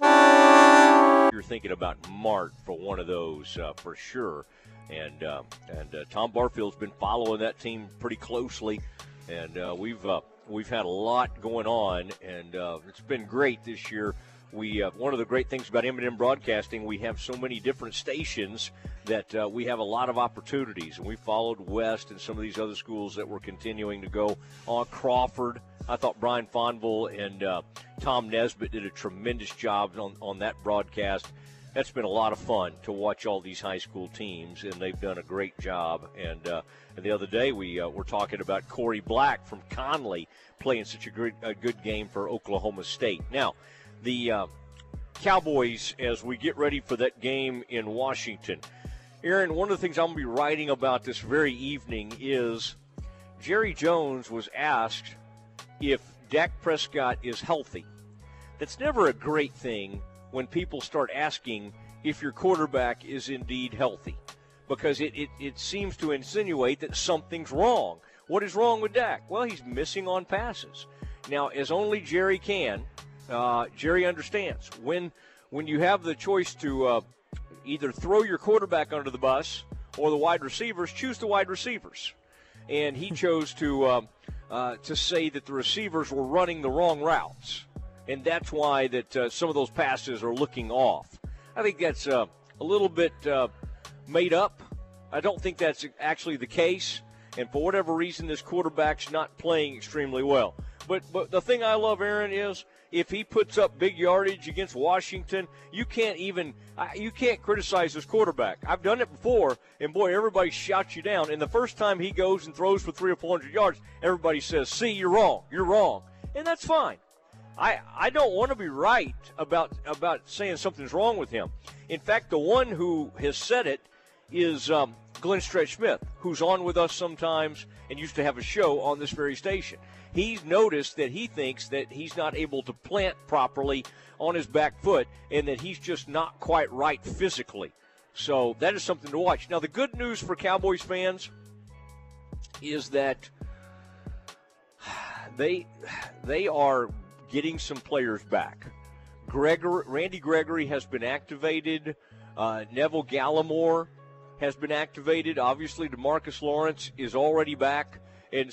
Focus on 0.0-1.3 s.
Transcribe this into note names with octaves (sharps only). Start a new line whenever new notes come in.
C#4 D4 E4 G4 C#5